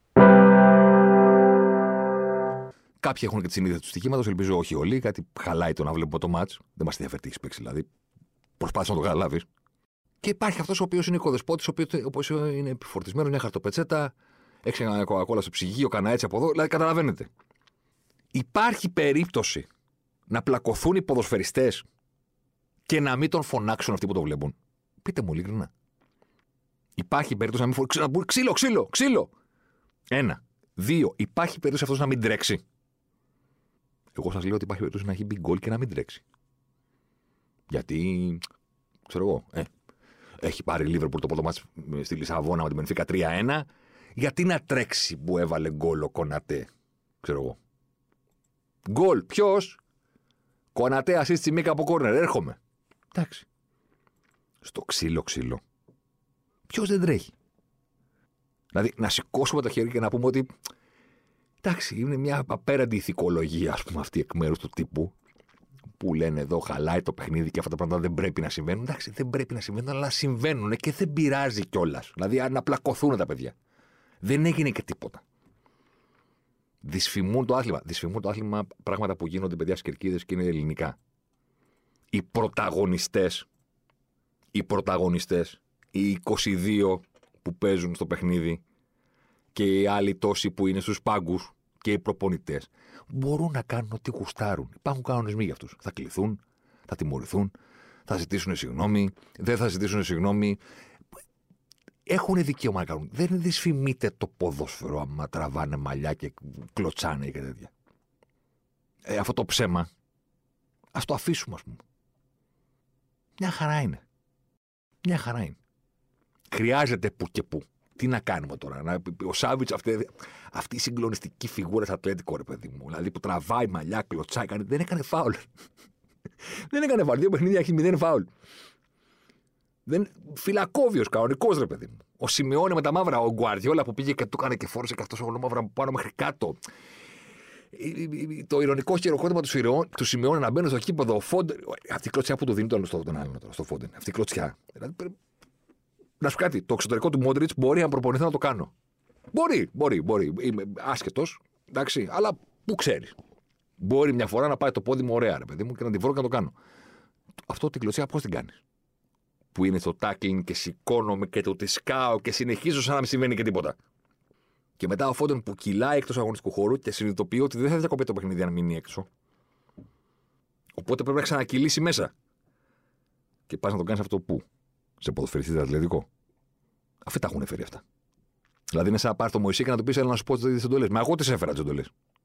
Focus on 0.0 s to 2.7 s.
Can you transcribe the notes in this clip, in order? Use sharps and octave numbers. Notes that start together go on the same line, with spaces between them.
C3 G3 G4 B4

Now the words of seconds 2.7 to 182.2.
Κάποιοι έχουν και τη συνήθεια του στοιχήματος, ελπίζω όχι όλοι. Κάτι χαλάει το να βλέπουμε το μάτ. Δεν μας ενδιαφέρει τι έχεις παίξει δηλαδή. Προσπάθησε να το καταλάβεις. Και υπάρχει αυτός ο οποίος είναι οικοδεσπότη, ο οποίος είναι επιφορτισμένος μια χαρτοπετσέτα, έχει ένα κοκακόλα στο ψυγείο, κανένα έτσι από εδώ. Δηλαδή, καταλαβαίνετε. Υπάρχει περίπτωση να πλακωθούν οι ποδοσφαιριστές και να μην τον φωνάξουν αυτοί που το βλέπουν. Πείτε μου ειλικρινά. Υπάρχει περίπτωση να μην φωνάξουν. Ξύλο, ξύλο, ξύλο. Ένα. Δύο. Υπάρχει περίπτωση αυτός να μην τρέξει. Εγώ σας λέω ότι υπάρχει περίπτωση να έχει μπει γκολ και να μην τρέξει. Γιατί. ξέρω εγώ. Ε, έχει πάρει Λίβερπουλ το πρώτο μάτι στη Λισαβόνα με την Μενφίκα 3-1 γιατί να τρέξει που έβαλε γκολ ο Κονατέ. Ξέρω εγώ. Γκολ. Ποιος; Κονατέ, ασύ τσιμίκα από κόρνερ. Έρχομαι. Εντάξει. Στο ξύλο ξύλο. Ποιος δεν τρέχει; Δηλαδή να σηκώσουμε τα χέρια και να πούμε ότι. Εντάξει, είναι μια απέραντη ηθικολογία, ας πούμε, αυτή εκ μέρους του τύπου. Που λένε εδώ χαλάει το παιχνίδι και αυτά τα πράγματα δεν πρέπει να συμβαίνουν. Εντάξει, δεν πρέπει να συμβαίνουν, αλλά συμβαίνουν και δεν πειράζει κιόλας. Δηλαδή, αν απλακωθούν τα παιδιά. Δεν έγινε και τίποτα. Δυσφημούν το άθλημα. Δυσφημούν το άθλημα πράγματα που γίνονται παιδιά στις κερκίδες και είναι ελληνικά. Οι πρωταγωνιστές, οι πρωταγωνιστές, οι 22 που παίζουν στο παιχνίδι και οι άλλοι τόσοι που είναι στους πάγκους και οι προπονητές μπορούν να κάνουν ό,τι γουστάρουν. Υπάρχουν κανονισμοί για αυτούς. Θα κληθούν, θα τιμωρηθούν, θα ζητήσουν συγγνώμη, δεν θα ζητήσουν συγγνώμη. Έχουν δικαίωμα να κάνουν. Δεν δυσφημείται το ποδόσφαιρο άμα τραβάνε μαλλιά και κλωτσάνε και τέτοια. Ε, αυτό το ψέμα, ας το αφήσουμε, ας πούμε. Μια χαρά είναι. Μια χαρά είναι. Χρειάζεται που και που. Τι να κάνουμε τώρα. Να, ο Σάβιτ, αυτή, αυτή η συγκλονιστική φιγούρα της Ατλέτικο, ρε παιδί μου. Δηλαδή που τραβάει μαλλιά, κλωτσάει, κάνει, δεν έκανε φάουλ. δεν έκανε φάουλ. Δύο παιχνίδια έχει μηδέν φάουλ. Δεν... Φυλακόβιος κανονικός ρε παιδί μου. Ο Σιμεώνε με τα μαύρα, ο Γκουαριόλα που πήγε και του έκανε και φόρησε και αυτός ο μαύρα από πάνω μέχρι κάτω. Το ηρωνικό χειροκρότημα του, του Σιμεώνε να μπαίνουν στο κήπεδο. Ο Φόντερ. Αυτή η κλωτσιά που του δίνει τον, στον άλλον τώρα, στο Φόντερ. Αυτή η κλωτσιά. Δηλαδή, να σου κάτι, το εξωτερικό του Μόντριτς μπορεί να προπονηθεί να το κάνω. Μπορεί, μπορεί, μπορεί. Είμαι άσχετος, εντάξει, αλλά πού ξέρει. Μπορεί μια φορά να πάει το πόδι μου ωραία, ρε παιδί μου, και να τη βρω και να το κάνω. Αυτό την κλωτσιά πώς την κάνεις; Που είναι στο τάκλινγκ και σηκώνομαι και το τη σκάω και συνεχίζω σαν να μην συμβαίνει και τίποτα. Και μετά ο Φόντεν που κυλάει εκτός αγωνιστικού χώρου και συνειδητοποιεί ότι δεν θα διακοπεί το παιχνίδι αν μείνει έξω. Οπότε πρέπει να ξανακυλήσει μέσα. Και πας να το κάνεις αυτό που; Σε ποδοσφαιριστή αθλητικό. Αυτοί τα έχουν φέρει αυτά. Δηλαδή είναι σαν να πάρεις το Μωυσή και να του πεις: Έλα να σου πω τις εντολές. Μα εγώ τις έφερα τις εντολές.